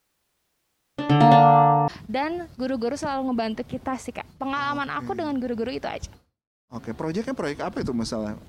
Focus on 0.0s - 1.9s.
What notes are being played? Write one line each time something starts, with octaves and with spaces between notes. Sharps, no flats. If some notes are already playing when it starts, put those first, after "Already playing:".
D4
D3
A#3
D4